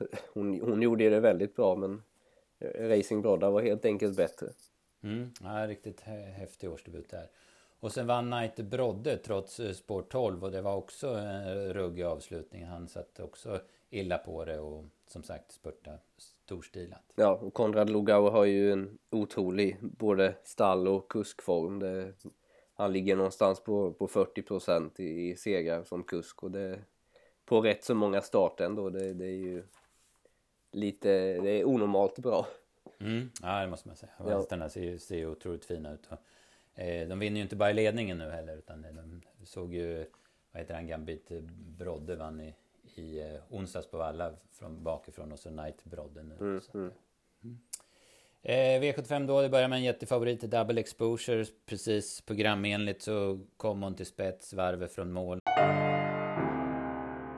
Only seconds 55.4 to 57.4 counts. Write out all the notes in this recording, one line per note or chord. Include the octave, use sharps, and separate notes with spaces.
F#5
G1 G2 D3 D#5 F5
D2 C3 E3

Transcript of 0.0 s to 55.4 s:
hon, hon gjorde det väldigt bra men Racing Brodda var helt enkelt bättre. Mm, ja, riktigt häftig årsdebut där. Och sen vann Knight Brodde trots eh, spår 12 och det var också en ruggig avslutning. Han satt också illa på det och som sagt spurta storstilat. Ja, och Konrad Lugauer har ju en otrolig både stall och kuskform. Det, han ligger någonstans på, på 40% i, i segrar som kusk och det på rätt så många starter ändå. Det, det är ju lite, det är onormalt bra. Mm, ja, det måste man säga. Ja. Hästarna ser, ser otroligt fina ut. Och, eh, de vinner ju inte bara i ledningen nu heller utan de såg ju, vad heter han, Gambit Brodde vann i, i eh, onsdags på Valla från bakifrån och så Knight Brodde nu. Mm, så, mm. Eh, V75 då, det börjar med en jättefavorit, Double Exposure. Precis programenligt så kom hon till spets, varvet från mål.